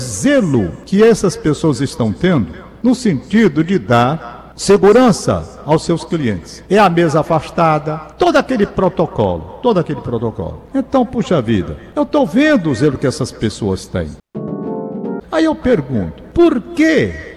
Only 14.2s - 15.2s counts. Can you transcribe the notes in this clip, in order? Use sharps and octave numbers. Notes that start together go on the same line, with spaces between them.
C#3 E3 G#3 A3 F#4
F3 G3 D4 F#4
A3 C4 F4 A4
A4
G3 A#3
F#3 G3 A#3 C#4 G#4 A#4